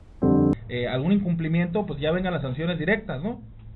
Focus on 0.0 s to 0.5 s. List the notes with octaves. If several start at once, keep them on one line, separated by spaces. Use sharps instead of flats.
F2 D3 G3 C4